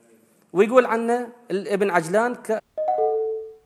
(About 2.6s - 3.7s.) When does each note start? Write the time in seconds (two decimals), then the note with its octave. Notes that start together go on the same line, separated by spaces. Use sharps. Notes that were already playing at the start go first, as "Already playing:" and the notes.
2.78 D#5
2.88 F#5
2.98 A4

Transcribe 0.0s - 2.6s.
ويقول عنه ابن عجلان